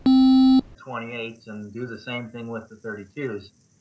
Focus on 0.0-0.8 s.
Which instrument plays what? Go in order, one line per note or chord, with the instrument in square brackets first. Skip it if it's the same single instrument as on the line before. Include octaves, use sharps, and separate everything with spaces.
[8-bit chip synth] C4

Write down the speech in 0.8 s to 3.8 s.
28s and do the same thing with the 32s.